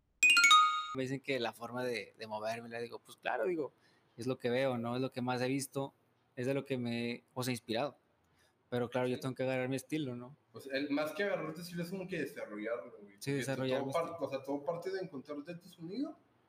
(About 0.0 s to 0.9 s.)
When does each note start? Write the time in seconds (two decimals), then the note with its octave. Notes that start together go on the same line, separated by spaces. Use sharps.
0.23 D#7
0.30 F7
0.37 F6
0.44 C#7
0.51 D#6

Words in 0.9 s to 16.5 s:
Me dicen que la forma de, de moverme, le digo, pues claro, digo, es lo que veo, ¿no? Es lo que más he visto, es de lo que me pues, he inspirado. Pero claro, yo tengo que agarrar mi estilo, ¿no? Pues el, más que agarrarte, sí es como que desarrollarlo, güey. Sí, Porque desarrollar Todo, parte, o sea, todo parte de encontrarte tu sonido